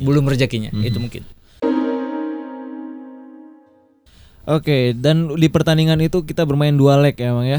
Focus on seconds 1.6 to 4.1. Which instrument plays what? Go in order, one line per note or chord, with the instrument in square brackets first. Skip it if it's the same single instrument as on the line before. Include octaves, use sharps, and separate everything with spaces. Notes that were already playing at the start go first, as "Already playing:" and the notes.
[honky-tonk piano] C4 C#4 D#4 A#4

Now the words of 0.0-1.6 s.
Belum rezekinya Mhm. itu mungkin.